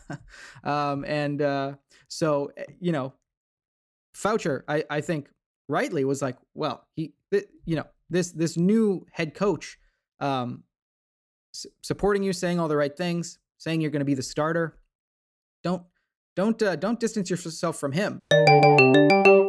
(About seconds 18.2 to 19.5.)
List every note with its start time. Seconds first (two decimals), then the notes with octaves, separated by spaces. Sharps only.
18.31 D#3 D5
18.47 D3 G5
18.62 D3 G5
18.78 C3 G4
18.94 D3 D5
19.10 G3 G5
19.25 G3 G4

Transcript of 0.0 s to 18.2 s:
um, and uh, so you know, Foucher, I I think rightly was like, well, he th- you know this this new head coach um, supporting you, saying all the right things, saying you're going to be the starter. Don't don't uh, don't distance yourself from him.